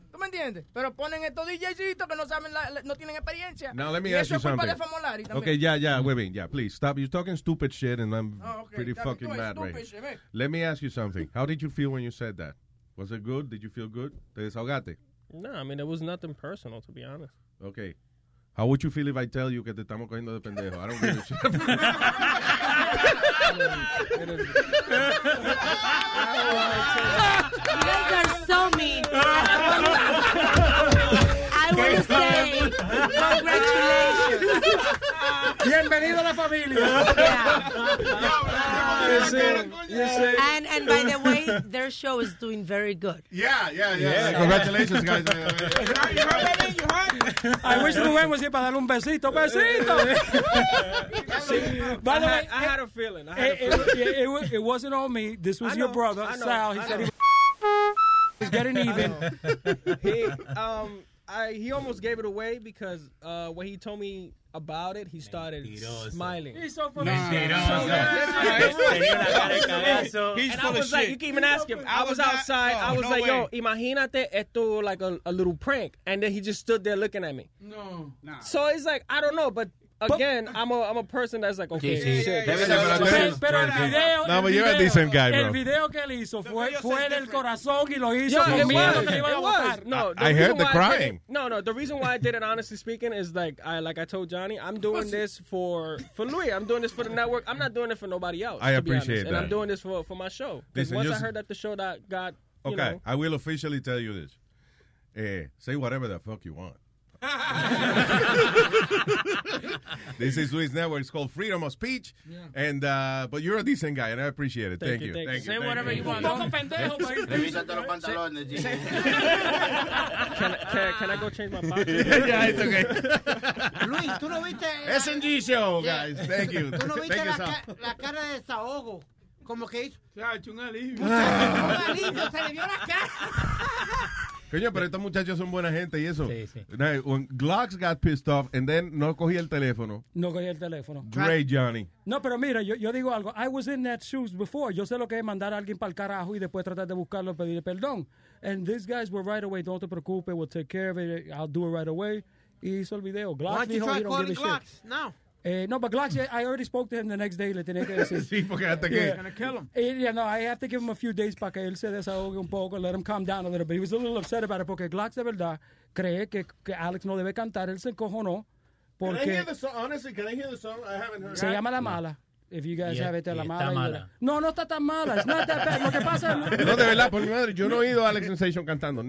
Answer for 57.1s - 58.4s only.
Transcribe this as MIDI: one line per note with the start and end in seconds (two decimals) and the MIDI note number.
57.22 57.49 85
57.64 57.89 68
57.97 58.26 88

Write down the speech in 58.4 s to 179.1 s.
was getting I even. know. he, um, I, he almost gave it away because uh, when he told me about it, he started smiling. He's so full of shit. and I was like, you can't even ask him. I, I was, was not- outside. I oh, was no like, yo, way. imagínate esto like a, a little prank. And then he just stood there looking at me. No. Nah. So it's like, I don't know, but again, I'm a I'm a person that's like, okay, Sí, sí. shit. Debe de Pero, pero el video, No, el but you're a video- decent guy, El bro. video que él hizo fue, fue del corazón y lo hizo Yo, it was, que le iban a it was. botar. No, I reason heard the why did crying. no, no. The reason why I did it, honestly speaking, is like I like I told Johnny, I'm doing this for for Louis. I'm doing this for the network. I'm not doing it for nobody else. I to be honest. appreciate and that. I'm doing this for for my show. Because once I heard that the show that got you Okay, know, I will officially tell you this. Eh, say whatever the fuck you want. This is Luis Network. It's called Freedom of Speech. And uh, but you're a decent guy, and I appreciate it. Thank, Thank you, you. thank you. Say thank whatever you want. Un poco pendejo, Revísate los pantalones. can, can, can I go change my pocket? yeah, it's okay. Luis, tú no viste. SNG show, guys. Thank you. Tú no viste la, ca- la cara de desahogo. Como que hizo. Chacho, un alivio. Un alivio, se le vio la cara. Coño, pero estos muchachos son buena gente y eso. Now, When Glocks got pissed off and then no cogía el teléfono. No cogí el teléfono. Great, Johnny. No, pero mira, yo, yo digo algo. I was in that shoes before. Yo sé lo que es mandar a alguien para el carajo y después tratar de buscarlo y pedirle perdón. And these guys were right away. Don't te preocupes. We'll take care of it. I'll do it right away. Y hizo el video. Why Glocks don't you dijo, try calling. Glocks? No. Eh, no, but yeah, I already spoke to him the next day. Le tenía que decir. sí, porque hasta que. Yeah. Gonna kill him. Eh, yeah, no, I have to give him a few days para que él se desahogue un poco, let him calm down a little bit. He was a little upset about it porque Glocks de verdad cree que, que Alex no debe cantar. Él se encojonó Can I porque hear the song? Honestly, can I hear the song? I haven't heard se it. llama La Mala. If you guys Y- have it de y la está mala. y- mala. No, no está tan mala. It's not that bad. Lo que pasa es... No, de verdad, por mi madre, yo no he oído a Alex Sensation cantando, Él,